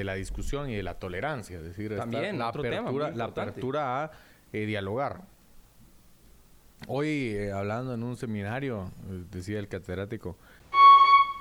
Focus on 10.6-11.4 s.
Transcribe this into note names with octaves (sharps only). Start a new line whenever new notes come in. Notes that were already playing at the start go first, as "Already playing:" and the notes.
C#6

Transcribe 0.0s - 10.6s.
la discusión y de la tolerancia, es decir, esta- También, la, otro tema apertura, muy la importante. apertura a eh, dialogar. Hoy, eh, hablando en un seminario, eh, decía el catedrático,